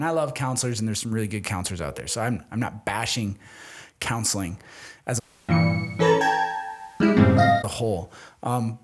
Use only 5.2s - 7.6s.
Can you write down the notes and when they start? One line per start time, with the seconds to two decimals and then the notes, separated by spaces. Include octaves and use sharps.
5.49 G2 A#2 E3 C#7
5.99 E3 C#4 A4 B4 A#5 A6
6.21 G5 A5 A#5 G#6
7.00 G3 G#3 E4
7.17 F#2 A2 C#3 G3 C4
7.37 D#5 F5 A#6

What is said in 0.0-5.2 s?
I love counselors, and there's some really good counselors out there. So I'm I'm not bashing counseling as